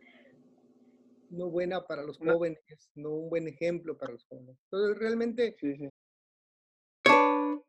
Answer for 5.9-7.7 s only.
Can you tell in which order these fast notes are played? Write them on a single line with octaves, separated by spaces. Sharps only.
C#5 D4 B4